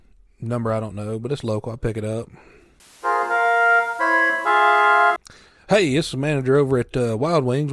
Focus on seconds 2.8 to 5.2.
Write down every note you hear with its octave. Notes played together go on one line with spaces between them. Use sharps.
F4 G#4 A#4 C5
A#4 F5
E4 C5 C#5 B5
F4 G#4 E5 F5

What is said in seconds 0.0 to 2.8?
Number I don't know, but it's local. I pick it up.